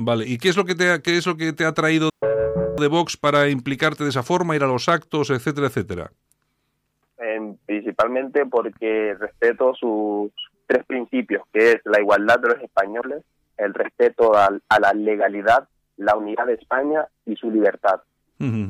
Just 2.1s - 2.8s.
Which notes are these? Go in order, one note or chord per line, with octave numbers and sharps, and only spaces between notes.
C#3 A4 C#5
D2
F3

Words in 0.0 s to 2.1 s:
Vale, ¿y qué es lo que te ha, qué es lo que te ha traído